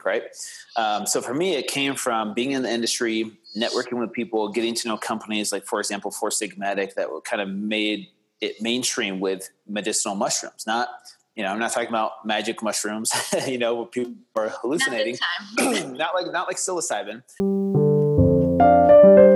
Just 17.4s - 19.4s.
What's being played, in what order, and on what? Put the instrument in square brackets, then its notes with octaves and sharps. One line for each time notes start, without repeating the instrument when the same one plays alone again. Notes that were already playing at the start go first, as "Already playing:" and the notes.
Already playing: [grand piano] G3
D3
F2
D4 F5
D5
G3
C5